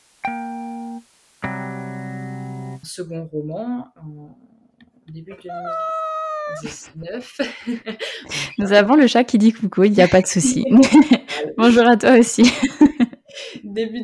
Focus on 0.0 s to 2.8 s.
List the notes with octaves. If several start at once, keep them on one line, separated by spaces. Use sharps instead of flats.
A#3 G5
C3 F#3 G3